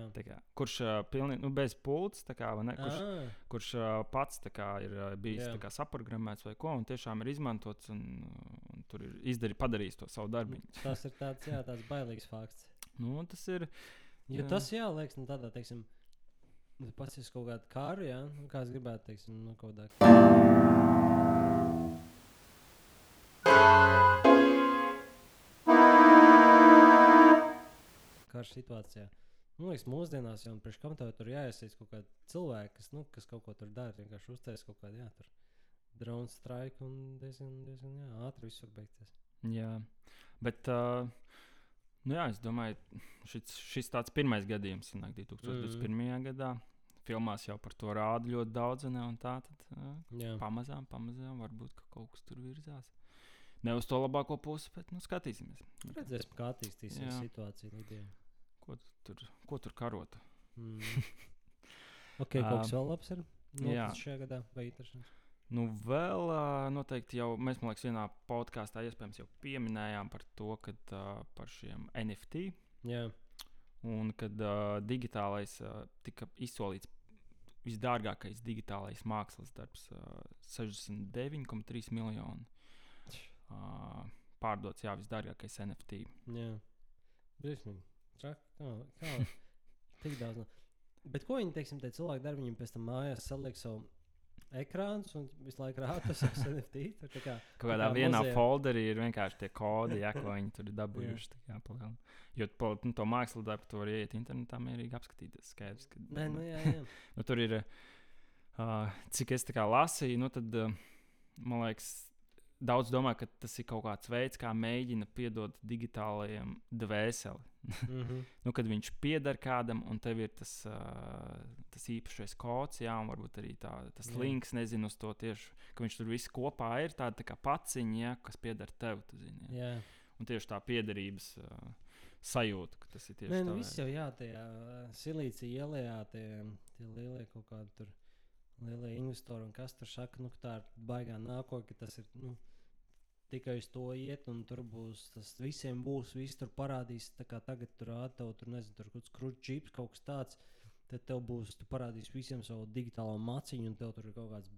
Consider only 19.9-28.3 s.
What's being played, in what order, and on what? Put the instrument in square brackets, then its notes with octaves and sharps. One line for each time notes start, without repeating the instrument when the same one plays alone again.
[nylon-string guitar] E2 D5 [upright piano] G2 A#2
[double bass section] F#2 [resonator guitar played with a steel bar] A3 C#4 A4 [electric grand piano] G#4 C5 [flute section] B5 F#6
[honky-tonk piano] B3 C#4 F4 G#4 C5
[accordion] A#3 B3 D#4 E4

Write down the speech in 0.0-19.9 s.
Kā, kurš uh, pilnīgi nu, bez pults, kā, ne, kurš, Ah, kurš uh, pats kā, ir uh, bijis kā saprogrammēts vai ko, un tiešām ir izmantots un, un tur ir izdarījis, padarījis to savu darbu. tas ir tāds, jā, tāds bailīgs fakts. Nu, tas ir. Jo Jā. tas, jā, liekas, nu, tādā, teiksim, nu, pats ir kaut kāda kara, jā, nu, kā es gribētu, teiksim, nu, kaut kādā